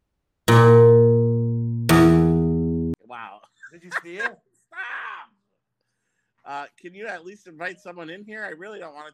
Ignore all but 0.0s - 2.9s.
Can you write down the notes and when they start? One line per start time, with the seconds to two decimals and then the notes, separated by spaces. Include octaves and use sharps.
0.48 A#2
1.89 E2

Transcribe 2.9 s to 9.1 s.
Wow. Did you see it? Stop. Uh, can you at least invite someone in here? I really don't want